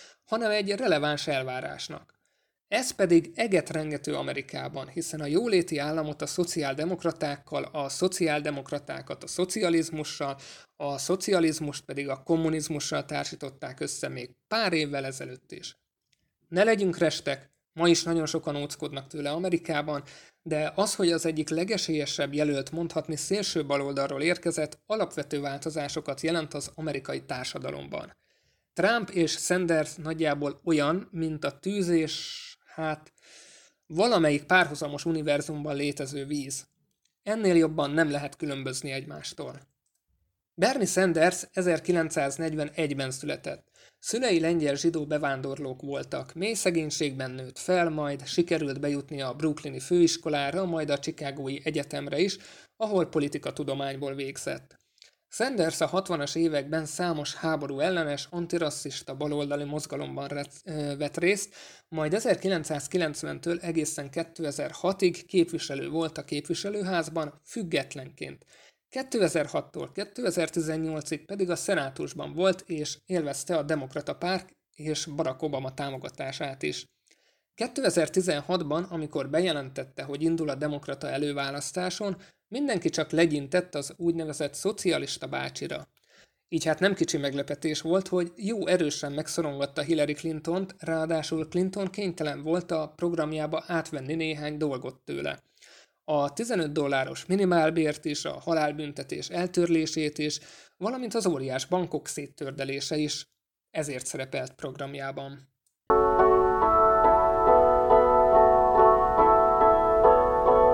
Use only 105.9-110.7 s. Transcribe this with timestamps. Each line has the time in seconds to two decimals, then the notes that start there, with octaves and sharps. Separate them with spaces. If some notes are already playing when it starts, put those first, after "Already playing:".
Already playing: A3 C#4 F#4 A4
106.19 A3 F#4 A4
106.61 E4 A4 E5
107.04 E4 A4 E5
107.46 B3 A4 E5
107.90 B3 A4 E5
108.32 A3 F#4 A4
108.75 A3 F#4 A4
109.18 E4 A4 E5
109.60 E4 A4 E5
110.04 B3 A4 C#5
110.46 B3 A4 C#5